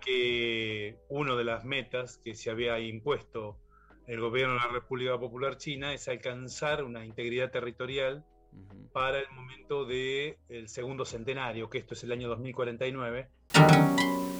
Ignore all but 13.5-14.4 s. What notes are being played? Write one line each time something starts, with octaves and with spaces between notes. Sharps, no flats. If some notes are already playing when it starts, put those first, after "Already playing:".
E2 D3 D#3 G3 F#4 A#5
F#3 C#4
B5 C6